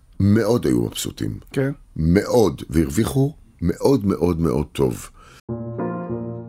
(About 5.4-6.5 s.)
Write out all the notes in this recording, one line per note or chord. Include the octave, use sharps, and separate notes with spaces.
A#2
F3 A#3 F4
A#2